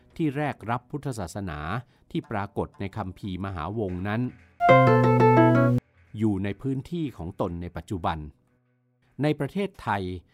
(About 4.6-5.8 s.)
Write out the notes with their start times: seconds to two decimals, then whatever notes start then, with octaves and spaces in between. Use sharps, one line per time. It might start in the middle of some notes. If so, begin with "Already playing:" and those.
Already playing: F5
4.69 C3 C5
4.87 B2 A4
5.04 A4
5.20 A4
5.37 E4
5.55 C#4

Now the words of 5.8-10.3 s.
อยู่ในพื้นที่ของตนในปัจจุบันในประเทศไทย